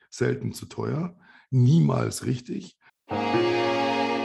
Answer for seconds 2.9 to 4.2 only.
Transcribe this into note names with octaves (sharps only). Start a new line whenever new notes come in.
G#2 A#3 C#4 G#4
A#2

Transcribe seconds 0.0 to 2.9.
selten zu teuer, niemals richtig.